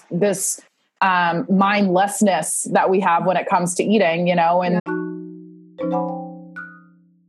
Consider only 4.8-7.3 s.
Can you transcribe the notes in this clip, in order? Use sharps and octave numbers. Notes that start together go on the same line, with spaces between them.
F3 D#4 F#4 A5 C#6 F#6
F3 C#4 D#4 B4 C5
C5 C#5 F#5 G#5 B5 D6
G5
D#6 F6 F#6